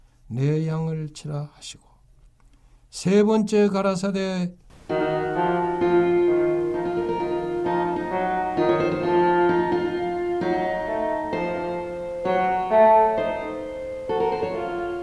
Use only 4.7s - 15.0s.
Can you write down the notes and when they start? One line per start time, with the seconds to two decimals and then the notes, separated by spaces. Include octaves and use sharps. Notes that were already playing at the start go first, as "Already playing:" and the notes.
4.89 D#3 F#4
5.36 F3
5.81 F3 F4
6.28 D#3
6.74 F3 D#4
6.85 F4
6.97 A#4
7.09 A#4
7.20 D#3 F4
7.65 F3 D#4
7.96 D#4
8.11 F#3
8.57 D#3 F4
8.69 C#5
8.80 C5
8.92 C5
9.03 F3 F4
9.49 D#4
9.72 F4
10.41 F#3 D#4
10.87 A3
11.33 F3 C5
12.25 F#3 C#5
12.71 A3
13.17 D#4 C5
14.09 F#4 A4
14.20 A#4
14.32 C5
14.43 C#5
14.55 F4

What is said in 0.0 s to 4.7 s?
내 양을 치라 하시고 세 번째 가라사대